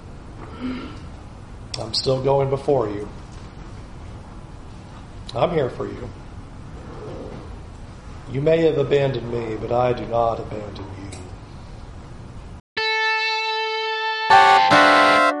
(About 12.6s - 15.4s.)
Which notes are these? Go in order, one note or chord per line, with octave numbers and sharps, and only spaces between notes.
A4
G4 A4 C5 C#5 F#5 G5 A5
G#3 B3 D4 F#4 C5 E5 F5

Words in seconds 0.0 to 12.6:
I'm still going before you. I'm here for you. You may have abandoned me, but I do not abandon you.